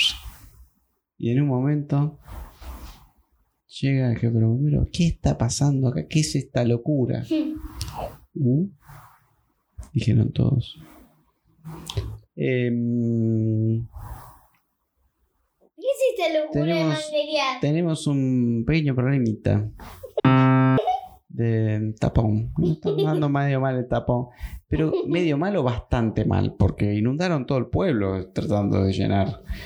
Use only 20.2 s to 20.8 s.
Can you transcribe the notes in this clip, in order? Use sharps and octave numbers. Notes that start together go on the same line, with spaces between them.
C3